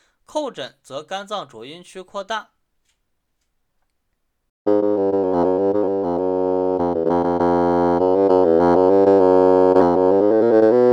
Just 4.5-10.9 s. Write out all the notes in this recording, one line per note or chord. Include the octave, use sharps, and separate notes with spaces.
G#2
G#2
G2
G2
F#2
F2
F#2
G2
G#2
F#2
G2
F2
F#2
F2
E2
E2
F2
F2
F2
F#2
G2
F#2
E2
F2
F#2
G2
G2
F#2
F#2
F2
F#2
G2
G#2
A2
A#2
A2
A2
B2